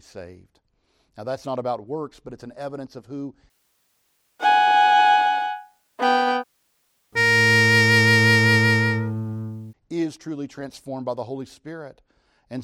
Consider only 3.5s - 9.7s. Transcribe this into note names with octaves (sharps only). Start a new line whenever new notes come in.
F#5 G#5
B3 G5
A2 A#4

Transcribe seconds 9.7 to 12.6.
is truly transformed by the Holy Spirit. And